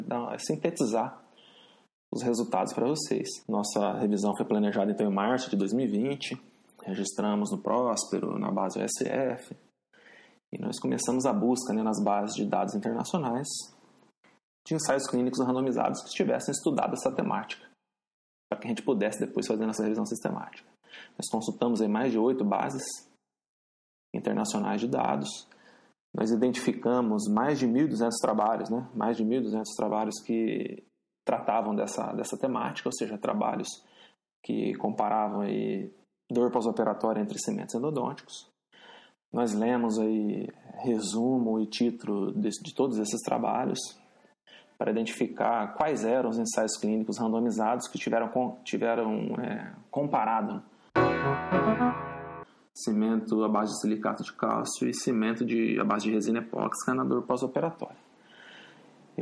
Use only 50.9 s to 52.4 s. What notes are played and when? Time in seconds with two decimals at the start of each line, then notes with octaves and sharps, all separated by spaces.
50.96 E2 B2 E3 C#4 F#4
51.23 C#3
51.51 E2 C#3 E3 F#3
51.67 A3
51.80 B3